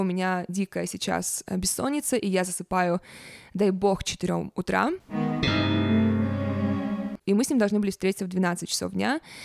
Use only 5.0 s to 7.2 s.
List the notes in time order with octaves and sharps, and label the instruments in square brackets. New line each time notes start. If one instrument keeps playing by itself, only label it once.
[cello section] D#3 G#3 B3
[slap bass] G2 C3 [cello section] E3 A3 D#4
[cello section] A3 A#3
G3 G#3 C#4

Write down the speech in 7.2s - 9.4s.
и мы с ним должны были встретиться в 12 часов дня,